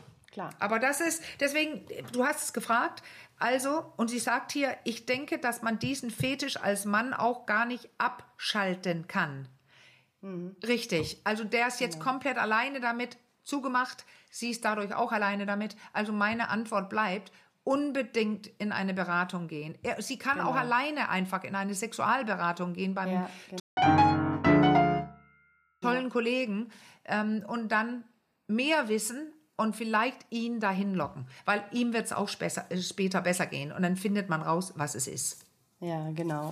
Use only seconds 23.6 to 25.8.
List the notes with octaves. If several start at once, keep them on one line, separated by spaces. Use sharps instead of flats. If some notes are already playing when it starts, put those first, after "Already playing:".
F#5
F#1 F#2 D#3 G5
G#5
D2 D3 F3 G#3 E5
F#5
F5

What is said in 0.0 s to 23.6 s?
Klar. Aber das ist, deswegen, du hast es gefragt, also, und sie sagt hier, ich denke, dass man diesen Fetisch als Mann auch gar nicht abschalten kann. Richtig. Also der ist jetzt komplett alleine damit zugemacht. Sie ist dadurch auch alleine damit. Also meine Antwort bleibt, unbedingt in eine Beratung gehen. Sie kann auch alleine einfach in eine Sexualberatung gehen beim Ja, genau.